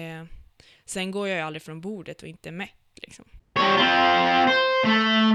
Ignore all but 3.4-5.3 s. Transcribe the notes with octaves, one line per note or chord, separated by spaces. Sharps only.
G3 C#5
C4 F4
C5
A3